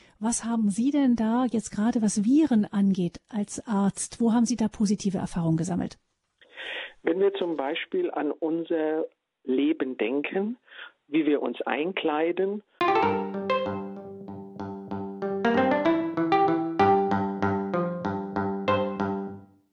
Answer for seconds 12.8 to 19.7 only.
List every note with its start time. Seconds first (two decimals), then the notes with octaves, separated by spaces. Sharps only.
12.81 F4
12.88 G4
12.95 A4
13.03 G2 A#4
13.34 G3
13.50 C5
13.66 G2
13.96 G3
14.28 G2
14.60 G2
14.91 G2
15.22 G3
15.45 A#3
15.54 G2 C4
15.71 D4
15.85 E3 E4
16.17 E3
16.32 G4
16.48 E3
16.79 G2 G4
17.11 G2
17.42 G2
17.74 F3
18.05 G2
18.36 G2
18.68 G2 C5
19.00 G2